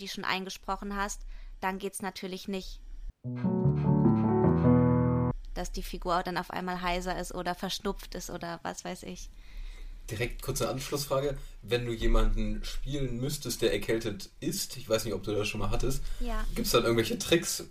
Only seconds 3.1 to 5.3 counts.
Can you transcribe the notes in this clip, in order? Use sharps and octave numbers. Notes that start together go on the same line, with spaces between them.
B2
F#3 A3 F#4
D2
D3 F#3 A3
A2
A3 F#4
E2
B2 B3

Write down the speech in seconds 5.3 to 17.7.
dass die Figur dann auf einmal heiser ist oder verschnupft ist oder was weiß ich. Direkt kurze Anschlussfrage. Wenn du jemanden spielen müsstest, der erkältet ist, ich weiß nicht, ob du das schon mal hattest, ja. gibt es dann irgendwelche Tricks?